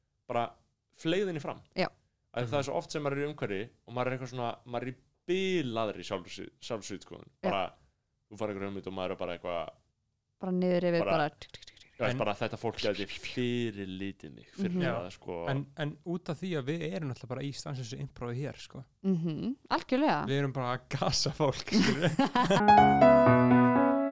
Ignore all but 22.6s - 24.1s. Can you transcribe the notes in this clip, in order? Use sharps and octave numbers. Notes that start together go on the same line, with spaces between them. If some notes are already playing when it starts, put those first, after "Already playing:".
Already playing: G#3
G#5
C#2 F#5
B3 E5
B2
B3
C#4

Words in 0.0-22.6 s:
bara fleiðinni fram Já. að það er svo oft sem maður er í umhverfi og maður er eitthvað svona, maður er í bilaðri sjálfsvítskoðun Já. bara, þú farið einhver hugmynd og maður er bara eitthvað bara niður yfir Bara- bara, bara þetta fólk gæti fyrir lítið mig fyrir Já. það sko en, en út af því að við erum náttúrulega bara í stansinsu imprófi hér sko. mm algjörlega við erum bara að gasa fólk